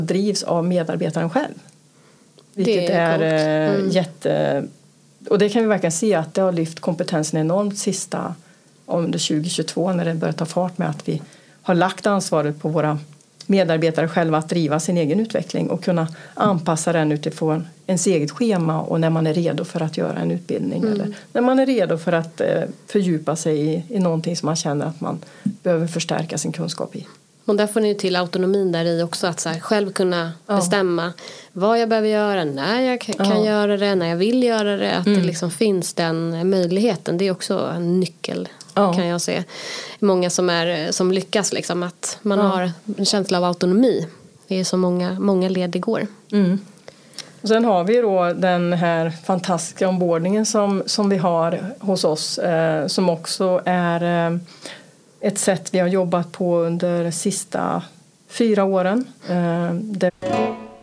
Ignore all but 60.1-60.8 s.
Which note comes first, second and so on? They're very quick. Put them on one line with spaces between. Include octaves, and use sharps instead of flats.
F#3 E4 F4 B3 A3